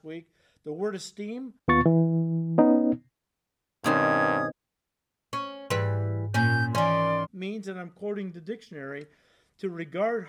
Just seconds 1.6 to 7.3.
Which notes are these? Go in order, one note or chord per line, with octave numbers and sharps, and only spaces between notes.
D#2 B3 F4 C#6 A6
E3
B3 C#4 D#4
G2 B2 D#3 C4 C#4 D#6 G#6
C#4 C#6
G#2 E3 G3 B4
A#2 C#4 G6
D#3 E3 C#4 D5 C6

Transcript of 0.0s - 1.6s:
week. The word esteem